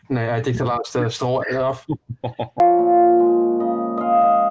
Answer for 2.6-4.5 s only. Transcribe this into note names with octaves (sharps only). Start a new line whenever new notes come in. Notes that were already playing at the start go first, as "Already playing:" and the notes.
Already playing: F3 C#5
A#2
G#3
C#3 D#5
G#3 D#5 F5
D#5